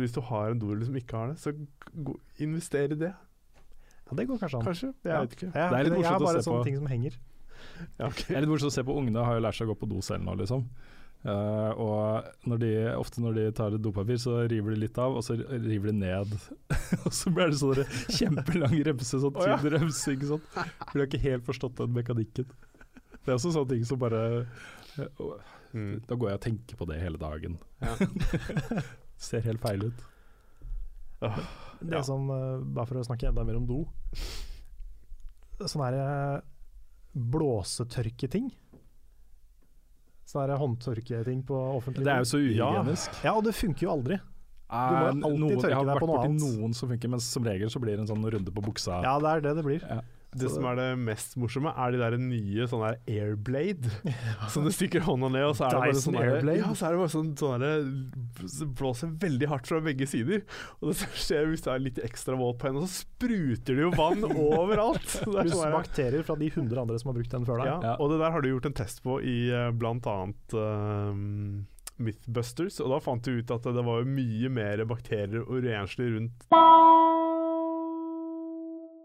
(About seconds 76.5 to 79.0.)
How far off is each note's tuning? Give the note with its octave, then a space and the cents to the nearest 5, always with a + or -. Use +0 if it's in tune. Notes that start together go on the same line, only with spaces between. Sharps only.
E4 -15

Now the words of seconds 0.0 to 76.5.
hvis du har en dorul som ikke har det, så gå, invester i det, Ja, det går kanskje an. kanskje. Jeg Ja. vet ikke. Jeg, Det er litt ikke jeg har bare sånne ting som henger. Ja, okay. Det er litt morsomt å se på ungene, har jo lært seg å gå på do selv nå, liksom. Uh, og når de, ofte når de tar et dopapir, så river de litt av, og så river de ned. og så blir det sånn kjempelang remse, sånn ja. tynn remse, ikke sant. For de har ikke helt forstått den mekanikken. Det er også sånne ting som bare uh, Mm. Da går jeg og tenker på det hele dagen. Ja. Ser helt feil ut. Det Ja. som, eh, bare for å snakke enda mer om do Sånn er eh, blåsetørketing. Sånne håndtørketing på offentlig Det er jo så uhygienisk. Ja, og det funker jo aldri. Du må alltid tørke deg jeg har deg vært på noe borti annet. noen som funker, men som regel så blir det en sånn runde på buksa. Ja, det er det det blir. Ja. Det som er det mest morsomme, er de der nye sånne der airblade. Som du stikker hånda ned, og så er det bare sånn Airblade? Ja, så er det bare sånn, sånn der, blåser veldig hardt fra begge sider. Og det som skjer hvis det er litt ekstra våt på henne, så spruter det jo vann overalt. Er Pluss sånn bakterier fra de 100 andre som har brukt den før deg. ja, Ja. Og det der har du gjort en test på i eh, blant annet um, Mythbusters, og da fant du ut at det var mye mer bakterier og renslig rundt